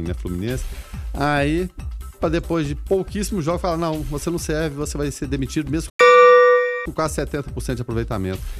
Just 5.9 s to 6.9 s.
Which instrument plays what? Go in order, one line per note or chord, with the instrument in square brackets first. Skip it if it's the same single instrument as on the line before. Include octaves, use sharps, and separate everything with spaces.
[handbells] B4 D6 A#6 D7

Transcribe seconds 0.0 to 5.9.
né? Fluminense. Aí para depois de pouquíssimos jogos falar, não, você não serve, você vai ser demitido mesmo